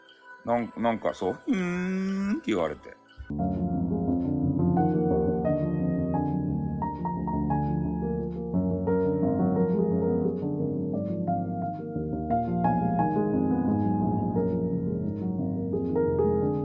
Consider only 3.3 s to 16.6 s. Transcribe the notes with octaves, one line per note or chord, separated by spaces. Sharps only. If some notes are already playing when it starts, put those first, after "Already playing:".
Already playing: D2
F#2 F5
F3
G#1
G#3
F2
D3
F#1
F3
D#3 F#5
A#3
D#2
D#2
D3 D#5
F3
F2
F2
D3 G#5
F#3
D2
A#3
D3 A#5
F3
A#5
D2
A#5
D2
D3 G#5
F3
D2
A#3
F3
A#3
F#2
F#2
F#2 A#4
D3
G#1
F#3
F3 A#4
G#3
G#4
F#2
A#4
B3
F#2 G#4
D3
G#1 A#4
F#3
G#2 D5
F3
G#1 F5
A#3
D#3 F5
A#3
D#2
D#2
A#2 F5
F3
B1 G#5
G#3
D#3 G#5
G#3
F2
B3
G#2
F#3
A#1
A#1
F#2 A#4
F3
F#1
G#3
G#2
F#3
G#1
A#3
F2 G#4
D#3
A#4
F1
G#4
G#3
D3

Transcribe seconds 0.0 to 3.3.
なん、なんかそう、うーんって言われて。